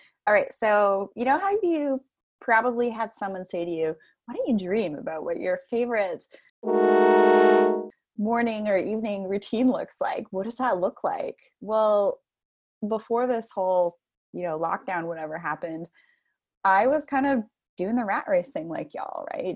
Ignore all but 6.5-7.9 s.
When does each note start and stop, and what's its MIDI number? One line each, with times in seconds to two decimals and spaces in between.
6.65 7.88 56
6.65 7.88 57
6.65 7.88 63
6.65 7.88 66
6.65 7.88 70